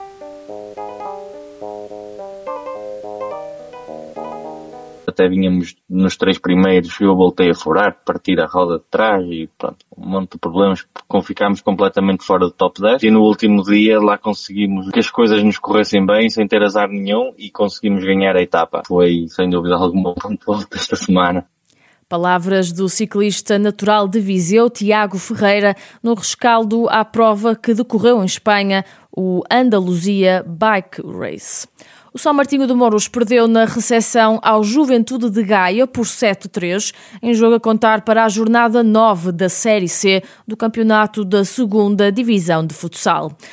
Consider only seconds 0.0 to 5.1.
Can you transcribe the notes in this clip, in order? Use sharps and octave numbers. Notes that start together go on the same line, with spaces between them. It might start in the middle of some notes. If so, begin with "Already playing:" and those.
Already playing: G4
D4
G#2
G#2 G#4
B4
G#4
G3
D4
G#2
G#2
G3
D4 C5
B4
C5
G#2
G#2
C5
D#3 D5
B3
B4
D#2
D#2 G#4
B4
G#4
D#3
B3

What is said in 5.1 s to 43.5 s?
até vinhamos nos três primeiros, eu voltei a furar, partir a roda de trás e pronto, um monte de problemas, ficámos completamente fora do top 10 e no último dia lá conseguimos que as coisas nos corressem bem, sem ter azar nenhum e conseguimos ganhar a etapa. Foi, sem dúvida alguma, ponto alto desta semana. Palavras do ciclista natural de Viseu, Tiago Ferreira, no rescaldo à prova que decorreu em Espanha, o Andaluzia Bike Race. O São Martinho de Mouros perdeu na recepção ao Juventude de Gaia por 7-3, em jogo a contar para a jornada 9 da Série C do campeonato da 2 Divisão de Futsal.